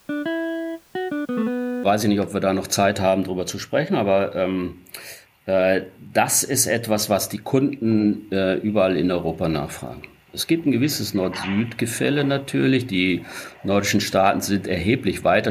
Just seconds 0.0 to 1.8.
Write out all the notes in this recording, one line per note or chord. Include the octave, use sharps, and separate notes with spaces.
D4
E4
F#4
D4
B3
A3
B3